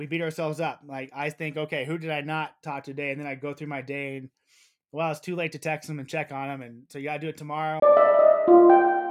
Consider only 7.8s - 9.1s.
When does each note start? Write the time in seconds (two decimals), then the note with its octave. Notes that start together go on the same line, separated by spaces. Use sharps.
7.82 D5
7.97 E5
8.19 D#5
8.48 F4
8.70 G5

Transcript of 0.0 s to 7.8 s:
We beat ourselves up. Like I think, okay, who did I not talk today? And then I go through my day and well, it's too late to text them and check on them. And so you gotta do it tomorrow.